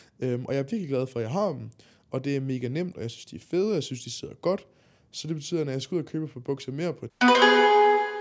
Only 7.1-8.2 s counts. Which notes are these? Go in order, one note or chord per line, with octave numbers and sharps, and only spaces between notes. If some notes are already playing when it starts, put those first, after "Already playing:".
B3
B4
C4
G#4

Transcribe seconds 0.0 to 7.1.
Øhm, og jeg er virkelig glad for, at jeg har dem. Og det er mega nemt, og jeg synes, de er fede, og jeg synes, de sidder godt. Så det betyder, at når jeg skal ud og købe på bukser mere på et